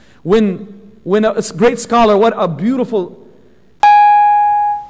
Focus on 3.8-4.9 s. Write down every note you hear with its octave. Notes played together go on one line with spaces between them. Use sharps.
G#5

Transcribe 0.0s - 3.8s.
When, when a great scholar, what a beautiful